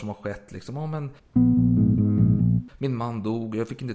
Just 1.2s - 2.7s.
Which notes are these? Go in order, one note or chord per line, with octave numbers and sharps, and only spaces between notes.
A#1 B3
A#1
G#2
G#2
A#1
A#1